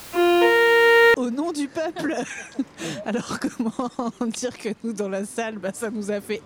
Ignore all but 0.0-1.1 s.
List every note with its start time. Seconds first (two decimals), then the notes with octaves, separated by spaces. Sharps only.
0.14 F4
0.42 A#4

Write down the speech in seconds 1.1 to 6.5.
au nom du peuple. Alors comment dire que nous dans la salle, bah, ça nous a fait